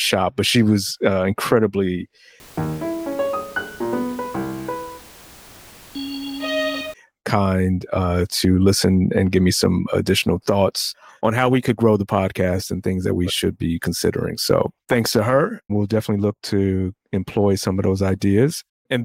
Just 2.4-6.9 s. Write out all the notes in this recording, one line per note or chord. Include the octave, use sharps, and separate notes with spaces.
D#2
E4
C#4
C#5
D#6
F#6
A#2
B3
B4
C2
B4
C#4
D#5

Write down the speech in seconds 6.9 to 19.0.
kind uh, to listen and give me some additional thoughts on how we could grow the podcast and things that we should be considering. So thanks to her, we'll definitely look to employ some of those ideas. And